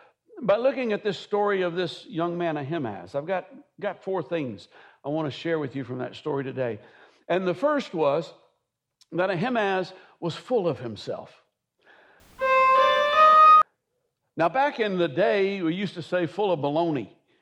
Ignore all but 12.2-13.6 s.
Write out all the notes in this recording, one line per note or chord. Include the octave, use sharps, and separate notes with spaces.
C5
D5
D#5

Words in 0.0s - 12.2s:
by looking at this story of this young man Ahimaaz, I've got, got four things I want to share with you from that story today. And the first was that Ahimaaz was full of himself.